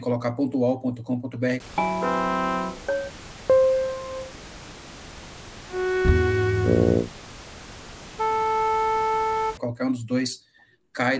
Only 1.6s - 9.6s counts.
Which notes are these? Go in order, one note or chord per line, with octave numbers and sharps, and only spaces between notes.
F#3 E4 G#5
C4 B4
C#5
C5
F#4
E2 G#2
A#1
A4